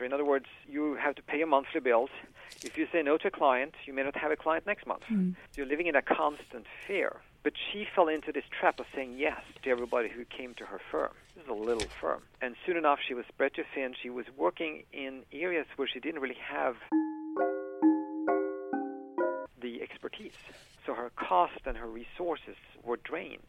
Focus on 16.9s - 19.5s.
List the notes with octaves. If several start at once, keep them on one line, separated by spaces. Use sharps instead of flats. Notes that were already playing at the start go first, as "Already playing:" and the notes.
D#4
G4 C5 F5
D#4
G4 C5 F5
C#4
F4 C5 D#5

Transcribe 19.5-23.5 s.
the expertise. So her cost and her resources were drained.